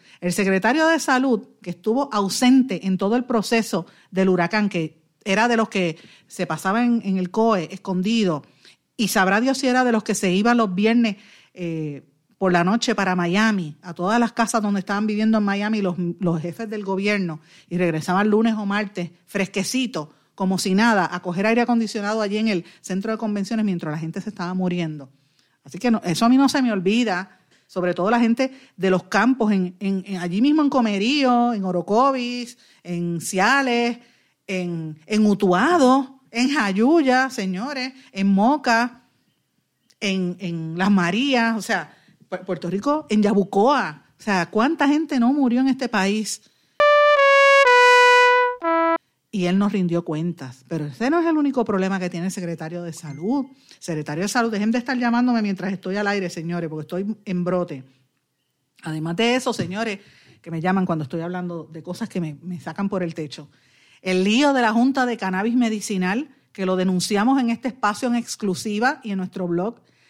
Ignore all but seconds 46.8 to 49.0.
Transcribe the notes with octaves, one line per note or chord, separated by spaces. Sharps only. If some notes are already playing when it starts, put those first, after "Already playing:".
Already playing: D5
C#5
B4
E4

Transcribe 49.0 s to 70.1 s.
y él nos rindió cuentas. Pero ese no es el único problema que tiene el secretario de salud. Secretario de salud, dejen de estar llamándome mientras estoy al aire, señores, porque estoy en brote. Además de eso, señores, que me llaman cuando estoy hablando de cosas que me, me sacan por el techo. El lío de la Junta de Cannabis Medicinal, que lo denunciamos en este espacio en exclusiva y en nuestro blog,